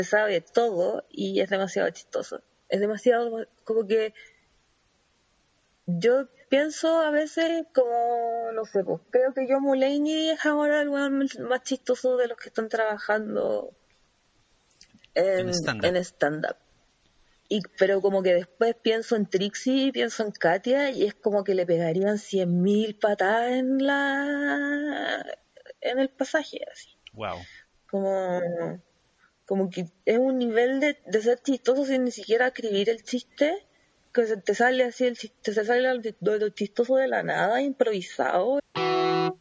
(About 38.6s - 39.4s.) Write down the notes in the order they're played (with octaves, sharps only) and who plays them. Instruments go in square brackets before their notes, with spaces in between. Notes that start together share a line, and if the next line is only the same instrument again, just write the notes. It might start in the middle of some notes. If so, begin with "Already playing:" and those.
[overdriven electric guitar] E3 [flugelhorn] F#4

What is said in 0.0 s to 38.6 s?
sabe todo y es demasiado chistoso. Es demasiado como que yo pienso a veces como, no sé, pues creo que John Mulaney es ahora el más chistoso de los que están trabajando en, En stand-up. Y, pero como que después pienso en Trixie, pienso en Katia y es como que le pegarían cien mil patadas en la en el pasaje así Wow. como como que es un nivel de, de ser chistoso sin ni siquiera escribir el chiste que se te sale así el se sale al- de lo chistoso de la nada improvisado